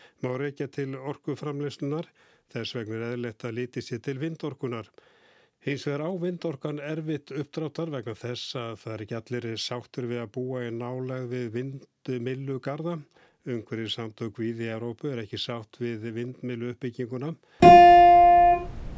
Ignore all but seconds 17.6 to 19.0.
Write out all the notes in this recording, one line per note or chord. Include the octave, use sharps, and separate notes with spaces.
F4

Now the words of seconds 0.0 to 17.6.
má reykja til orkuframleyslunar, þess vegna er eðlert að liti sér til vindorkunar. Hins vegar á vindorkan erfitt uppdráttar vegna þess að það er ekki allir sáttur við að búa í nálag við vindmilu garda. Ungverðir samtök við í Európu er ekki sátt við vindmilu uppbygginguna